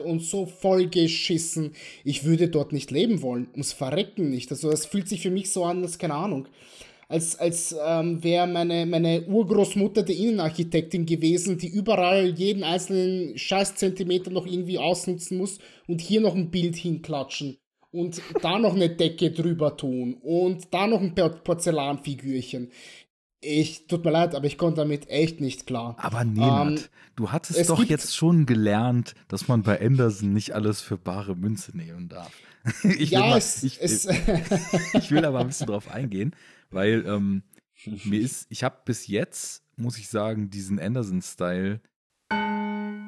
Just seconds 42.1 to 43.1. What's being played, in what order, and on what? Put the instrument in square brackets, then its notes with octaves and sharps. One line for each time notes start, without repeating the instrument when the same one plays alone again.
[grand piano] G#3 A5 F#6 C#7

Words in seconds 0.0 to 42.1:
und so voll geschissen. Ich würde dort nicht leben wollen. Ums Verrecken nicht. Also das fühlt sich für mich so an, als keine Ahnung. Als, als ähm, wäre meine, meine Urgroßmutter die Innenarchitektin gewesen, die überall jeden einzelnen Scheißzentimeter noch irgendwie ausnutzen muss und hier noch ein Bild hinklatschen und da noch eine Decke drüber tun und da noch ein Porzellanfigürchen. Ich, tut mir leid, aber ich konnte damit echt nicht klar. Aber Nenad, ähm, du hattest doch jetzt schon gelernt, dass man bei Anderson nicht alles für bare Münze nehmen darf. ich, ja, will mal, es, ich, es ich will aber ein bisschen drauf eingehen, weil ähm, mir ist, ich habe bis jetzt, muss ich sagen, diesen Anderson-Style